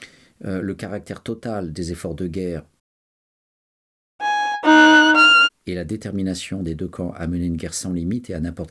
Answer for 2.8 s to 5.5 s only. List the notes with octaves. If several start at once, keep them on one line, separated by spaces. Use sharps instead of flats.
G#5
D#4 F#6
F6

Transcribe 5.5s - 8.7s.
et la détermination des deux camps à mener une guerre sans limite et à n'importe